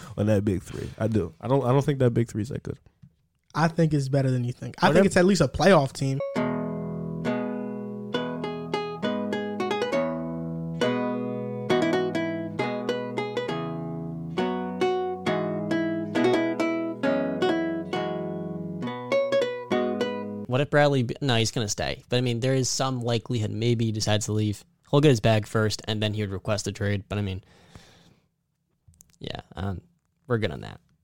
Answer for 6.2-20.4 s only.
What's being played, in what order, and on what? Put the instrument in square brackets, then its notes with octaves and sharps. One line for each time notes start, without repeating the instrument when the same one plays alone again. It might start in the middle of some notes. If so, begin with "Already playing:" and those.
Already playing: [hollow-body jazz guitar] C#5
E2 B2 G#3
B2 G#3 B3
E2 B2 G#3 B4
G#4
G#4
G#2 G#3 B3 B4
G#4
F#4
G#4
B4
E2 E3 B3 C#5
B2 G#3 B3 B4
G#2 E3 B3 F#4
E4
F#4
E4
B2 G#3 B3 G#4
B4
G#4
B4
E2 C#3 E3 G#4
F#2 F#3 B3 F#4
F#4
G#2 E3 G#3 F#4
E4
B2 G#3 B3 E4
F#4
E4
E4
F#2 E3 G#3 B3 C#4
F#4
E4
F#2 E3 G#3 F#4
B2 B3
C#5
C#5
B4
G#2 G#3 B3 F#4
B4